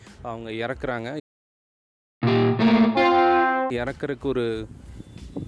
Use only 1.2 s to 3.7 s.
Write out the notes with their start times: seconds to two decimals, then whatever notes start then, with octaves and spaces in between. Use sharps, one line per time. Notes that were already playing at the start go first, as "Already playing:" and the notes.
2.23 A#2 G4
2.59 A2 A3 A#3
2.97 C4 F4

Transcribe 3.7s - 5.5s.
இறக்குறக்கு ஒரு